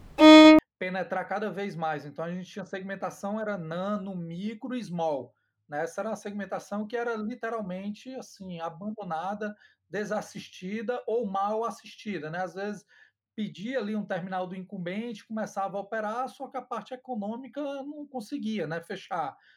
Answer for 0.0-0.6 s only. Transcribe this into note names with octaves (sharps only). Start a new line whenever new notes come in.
D#4